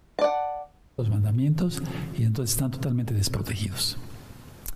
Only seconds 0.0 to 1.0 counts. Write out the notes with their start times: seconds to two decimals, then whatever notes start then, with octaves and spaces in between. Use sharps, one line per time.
0.19 A5
0.21 D5
0.24 F#5